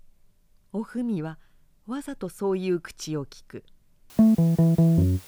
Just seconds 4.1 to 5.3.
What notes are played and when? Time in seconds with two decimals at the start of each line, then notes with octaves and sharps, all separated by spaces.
4.19 A3
4.38 E3
4.58 E3
4.78 E3
4.98 F#2